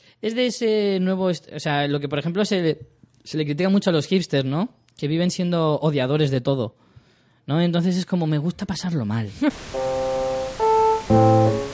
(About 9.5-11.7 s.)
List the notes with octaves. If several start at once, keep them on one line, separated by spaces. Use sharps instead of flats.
C3
A4
A2 C4
C#3